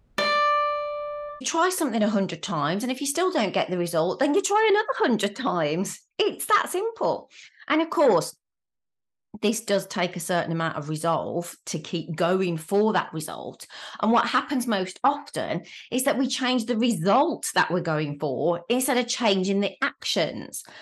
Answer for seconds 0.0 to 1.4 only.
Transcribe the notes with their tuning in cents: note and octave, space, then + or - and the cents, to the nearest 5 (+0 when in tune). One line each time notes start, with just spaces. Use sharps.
D5 +5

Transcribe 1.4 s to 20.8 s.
try something a hundred times, and if you still don't get the result, then you try another hundred times. It's that simple. And of course, this does take a certain amount of resolve to keep going for that result. And what happens most often is that we change the result that we're going for instead of changing the actions.